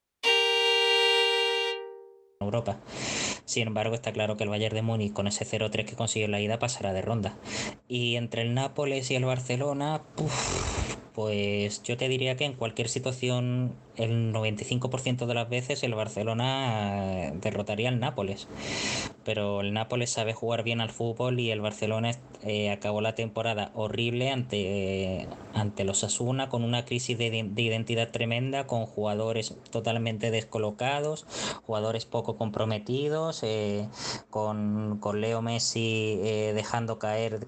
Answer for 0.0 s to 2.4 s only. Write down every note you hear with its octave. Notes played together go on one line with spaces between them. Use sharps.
G4 A#4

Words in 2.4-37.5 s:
Europa. Sin embargo, está claro que el Bayern de Múnich con ese 0-3 que consiguió en la ida pasará de ronda. Y entre el Nápoles y el Barcelona, pues yo te diría que en cualquier situación, el 95% de las veces el Barcelona derrotaría al Nápoles. Pero el Nápoles sabe jugar bien al fútbol y el Barcelona eh, acabó la temporada horrible ante, ante los Asuna con una crisis de, de, identidad tremenda, con jugadores totalmente descolocados, jugadores poco comprometidos, eh, con, con, Leo Messi eh, dejando caer